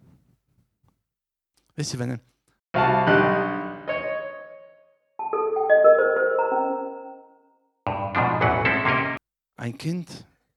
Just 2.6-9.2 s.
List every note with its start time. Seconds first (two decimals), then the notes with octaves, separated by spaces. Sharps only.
2.74 C2 F#4 F5 F#5 A5
3.07 B1 D3 G4 D#5 F#6
3.88 C#5 D#5
5.19 A5
5.33 A4
5.56 G5
5.70 D#5
5.84 A#4
5.99 C5
6.16 C5
6.39 A#5
6.52 C#4
7.87 G2
8.15 G#2 B2 F3 D4
8.41 A1 E2 E3 F#3 B4 F#5
8.65 G#3 C4 C#4 E4 A4
8.85 C3 A#3 C#4 A#4 D#5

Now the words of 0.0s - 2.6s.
Wisst ihr, wenn